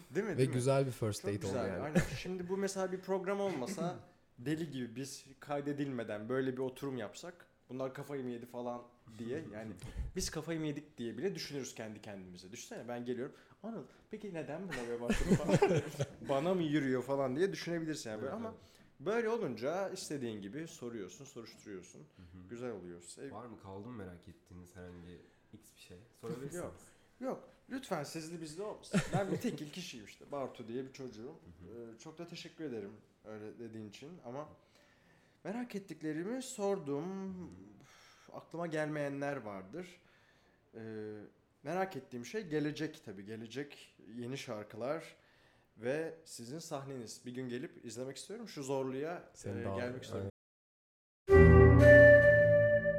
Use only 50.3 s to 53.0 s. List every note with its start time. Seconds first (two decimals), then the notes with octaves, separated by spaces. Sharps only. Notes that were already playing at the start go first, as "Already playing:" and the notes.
51.29 A#1 E2 C#4 G4
51.80 D5
52.22 A1 D5